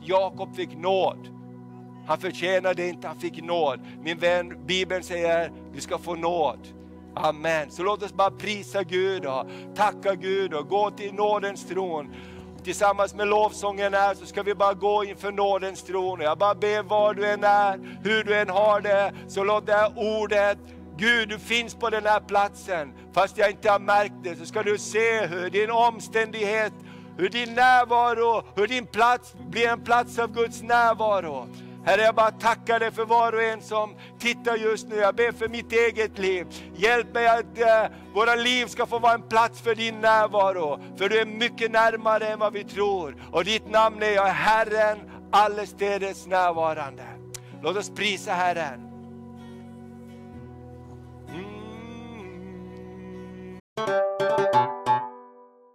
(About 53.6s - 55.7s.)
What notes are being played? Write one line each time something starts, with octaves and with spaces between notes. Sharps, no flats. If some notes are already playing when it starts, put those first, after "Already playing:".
A3
G3
G3
A3
G3
B2
B2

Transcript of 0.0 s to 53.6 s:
Jakob fick nåd. Han förtjänade inte, han fick nåd. Min vän, Bibeln säger du ska få nåd. Amen. Så låt oss bara prisa Gud och tacka Gud och gå till nådens tron. Tillsammans med lovsången här så ska vi bara gå inför nådens tron. Jag bara ber var du än är, hur du än har det, så låt det här ordet Gud, du finns på den här platsen. Fast jag inte har märkt det så ska du se hur din omständighet, hur din närvaro, hur din plats blir en plats av Guds närvaro. Herre, jag bara tackar dig för var och en som tittar just nu. Jag ber för mitt eget liv. Hjälp mig att eh, våra liv ska få vara en plats för din närvaro. För du är mycket närmare än vad vi tror. Och ditt namn är jag, Herren, allestädes närvarande. Låt oss prisa Herren.